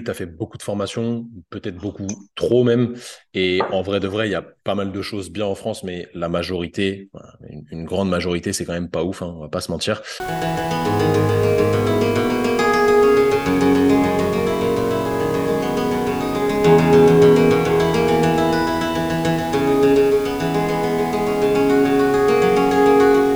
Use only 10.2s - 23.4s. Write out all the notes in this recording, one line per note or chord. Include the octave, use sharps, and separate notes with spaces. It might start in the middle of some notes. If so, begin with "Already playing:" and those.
Already playing: F#4
E3
E3
E3
B3
G#2
D#3
G#2
D#3
A#3
G#2
B2
E4
A#3
B2
A#3
A#3
G#4
G#4
G#4
C#4
C#3
C#3
F#2
F#2
F#2
G#3
F#2
F#2
A#3
E4
A#2
A#2
E4
G#4
D#3
F#2
G#3
B3
B3
F#2
C#3
D#4
G#3
G#3
E2
C#3
B2
E2
B2
A#3
B2
E2
E4
A#3
E3
E3
E4
B4
E4
E4
E3
E3
E3
E3
C#3
D#4
C#3
C#3
C#3
B3
E3
G#3
B3
B3
G#3
G#3
C#4
C#3
C#4
F#4
C#3
F#4
G#4
A#3
F#3
C#4
G#4
A#3
F#4
F#4